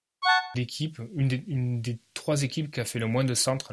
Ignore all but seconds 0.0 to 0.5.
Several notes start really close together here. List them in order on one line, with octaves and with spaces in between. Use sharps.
C#6 F#5 A5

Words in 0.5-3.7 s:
l'équipe, une des, trois équipes qui a fait le moins de centres